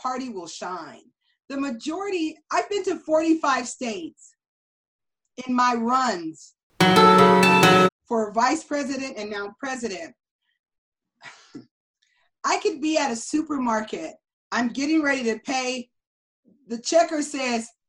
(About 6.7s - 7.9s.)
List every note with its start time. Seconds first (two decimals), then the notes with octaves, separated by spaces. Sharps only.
6.80 F#3
6.96 A4
7.18 C#3
7.43 A5
7.63 F#3